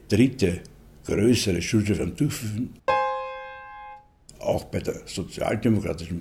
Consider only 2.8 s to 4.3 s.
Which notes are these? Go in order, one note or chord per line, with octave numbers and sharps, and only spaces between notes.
C5 G#5